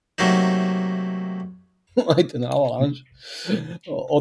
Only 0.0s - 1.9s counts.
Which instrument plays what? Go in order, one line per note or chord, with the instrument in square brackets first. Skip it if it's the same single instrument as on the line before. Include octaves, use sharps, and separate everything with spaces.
[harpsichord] C3 F#3 A3 A#3 D#4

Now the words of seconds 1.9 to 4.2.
aj ten Avalanche, o, o